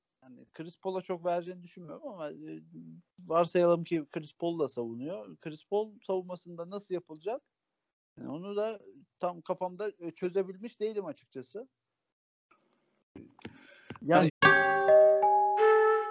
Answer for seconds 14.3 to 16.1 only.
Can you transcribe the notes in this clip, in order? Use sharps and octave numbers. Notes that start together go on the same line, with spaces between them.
G4 C#5
D#5
G#5
A4